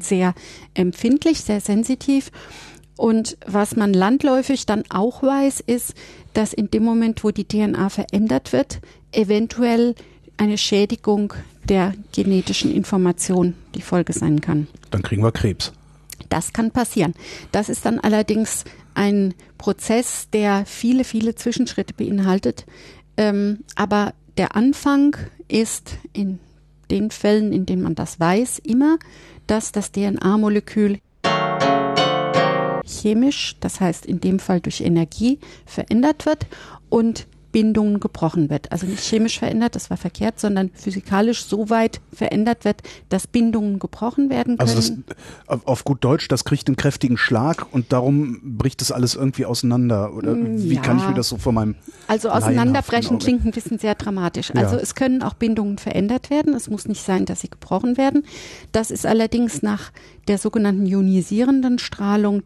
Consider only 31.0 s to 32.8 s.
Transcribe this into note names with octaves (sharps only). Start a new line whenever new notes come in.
D#3 F#3 A3 F5
C#3 F#3 A3
D3 F3 A3 F#5
C3 D#3 F#3 A#3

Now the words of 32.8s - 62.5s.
chemisch, das heißt in dem Fall durch Energie, verändert wird. Und Bindungen gebrochen wird. Also nicht chemisch verändert, das war verkehrt, sondern physikalisch so weit verändert wird, dass Bindungen gebrochen werden können. Also das, auf gut Deutsch, das kriegt einen kräftigen Schlag und darum bricht das alles irgendwie auseinander. Oder wie Ja. kann ich mir das so von meinem Also auseinanderbrechen klingt ein bisschen sehr dramatisch. Ja. Also es können auch Bindungen verändert werden. Es muss nicht sein, dass sie gebrochen werden. Das ist allerdings nach der sogenannten ionisierenden Strahlung